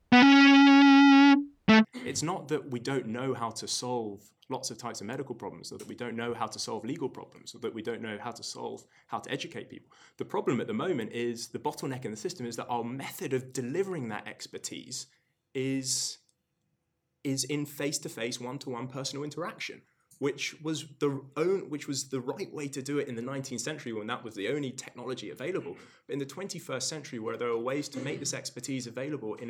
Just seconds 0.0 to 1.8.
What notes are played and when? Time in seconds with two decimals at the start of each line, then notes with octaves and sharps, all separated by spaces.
0.13 B3
0.22 C#4
1.69 A3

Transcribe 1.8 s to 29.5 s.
It's not that we don't know how to solve lots of types of medical problems, or that we don't know how to solve legal problems, or that we don't know how to solve how to educate people. The problem at the moment is the bottleneck in the system is that our method of delivering that expertise is is in face-to-face one-to-one personal interaction which was the own, which was the right way to do it in the 19th century when that was the only technology available. But in the 21st century, where there are ways to make this expertise available in